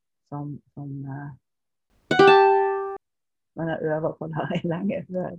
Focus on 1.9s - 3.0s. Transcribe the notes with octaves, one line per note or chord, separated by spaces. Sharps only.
F#5
G4
A5